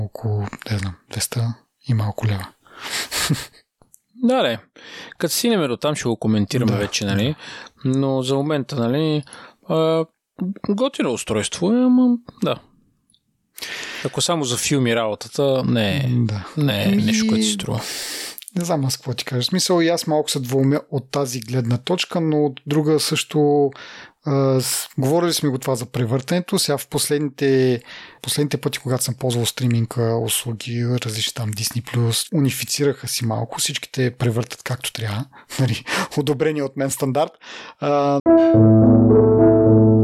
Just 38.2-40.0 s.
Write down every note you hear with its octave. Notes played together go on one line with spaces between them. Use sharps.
E4
A2
B1
A3
E4
A2